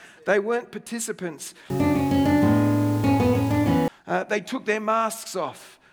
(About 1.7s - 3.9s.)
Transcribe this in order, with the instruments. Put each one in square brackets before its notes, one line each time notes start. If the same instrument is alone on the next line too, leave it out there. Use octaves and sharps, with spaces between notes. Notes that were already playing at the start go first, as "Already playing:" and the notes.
Already playing: [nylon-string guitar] C#3 F#3
D4
C#4
C#4
D4
A2 G#3 B3
C#4
B3
C#4
D4
E3 B3 C#4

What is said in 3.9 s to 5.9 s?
Uh, they took their masks off.